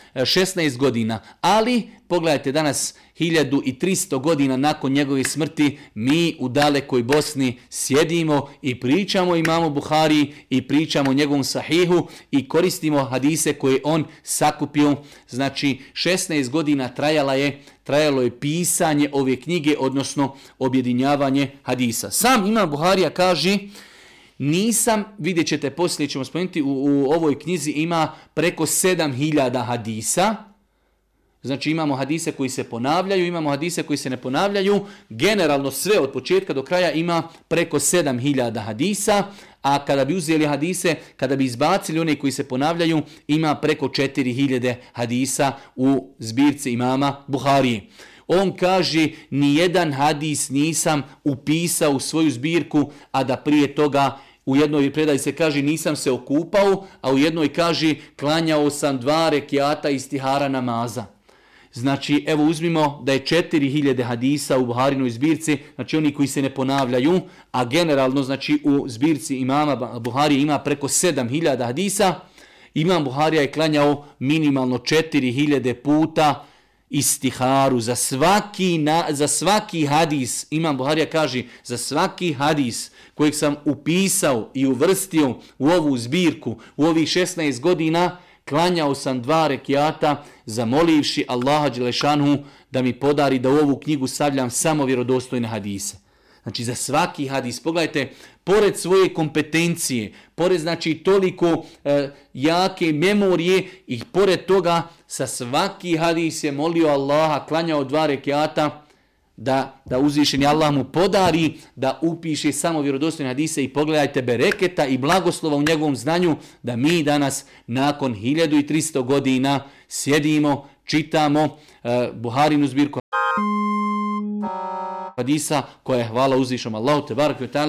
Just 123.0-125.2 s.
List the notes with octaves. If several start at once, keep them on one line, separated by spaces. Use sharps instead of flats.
A#4 C5 G#5 D#6 G6
G#3 C6
F#3 G3